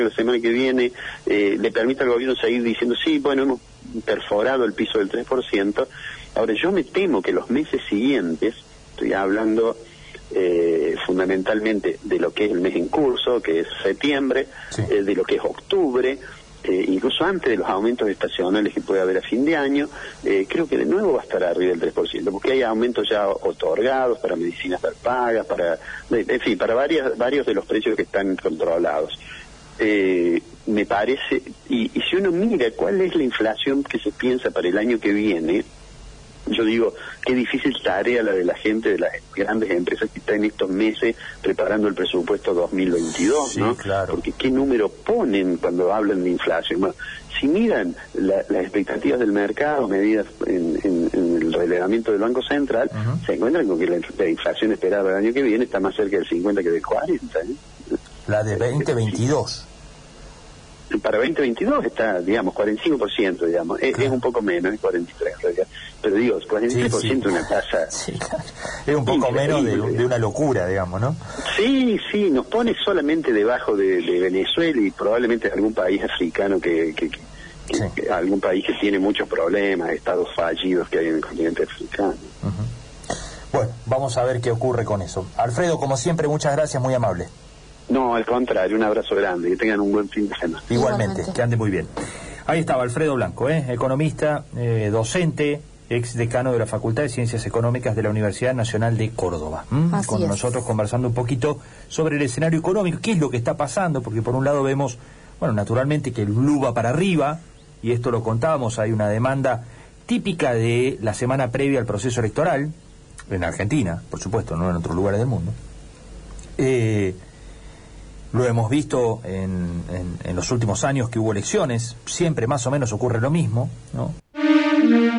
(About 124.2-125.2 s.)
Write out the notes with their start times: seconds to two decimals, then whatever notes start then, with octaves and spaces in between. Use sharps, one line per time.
124.33 D4 D#4
124.79 A#3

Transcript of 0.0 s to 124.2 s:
la semana que viene eh, le permita al gobierno seguir diciendo sí, bueno, hemos perforado el piso del 3%. Ahora yo me temo que los meses siguientes, estoy hablando fundamentalmente de lo que es el mes en curso, que es septiembre, de lo que es octubre, eh, incluso antes de los aumentos estacionales que puede haber a fin de año, eh, creo que de nuevo va a estar arriba del 3%, porque hay aumentos ya otorgados para medicinas pagas, para, en fin, para varias, varios de los precios que están controlados. eh, me parece, y, y si uno mira cuál es la inflación que se piensa para el año que viene, yo digo, qué difícil tarea la de la gente de las grandes empresas que están en estos meses preparando el presupuesto 2022, ¿no? Claro. Porque qué número ponen cuando hablan de inflación. Bueno, si miran las expectativas del mercado medidas en, el relevamiento del Banco Central, se encuentran con que la, inflación esperada el año que viene está más cerca del 50 que del 40. ¿eh? La de 2022 para 2022 está, digamos, 45%, digamos. Es, es un poco menos, es 43% Pero digo, 43% es una tasa... Es un poco menos de, una locura, digamos, ¿no? Sí, sí, nos pone solamente debajo de, Venezuela y probablemente algún país africano que, que, algún país que tiene muchos problemas, estados fallidos que hay en el continente africano. Bueno, vamos a ver qué ocurre con eso. Alfredo, como siempre, muchas gracias, muy amable. No, al contrario, un abrazo grande, que tengan un buen fin de semana. Igualmente, que ande muy bien. Ahí estaba Alfredo Blanco, ¿eh? economista, eh, docente, ex decano de la Facultad de Ciencias Económicas de la Universidad Nacional de Córdoba. Con nosotros conversando un poquito sobre el escenario económico, qué es lo que está pasando, porque por un lado vemos, bueno, naturalmente que el blue va para arriba, y esto lo contábamos, hay una demanda típica de la semana previa al proceso electoral, en Argentina, por supuesto, no en otros lugares del mundo. Eh, lo hemos visto en, en, los últimos años que hubo elecciones, siempre más o menos ocurre lo mismo, ¿no?